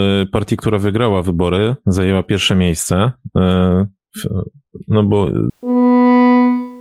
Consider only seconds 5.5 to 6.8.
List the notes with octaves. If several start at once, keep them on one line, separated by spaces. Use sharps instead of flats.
B3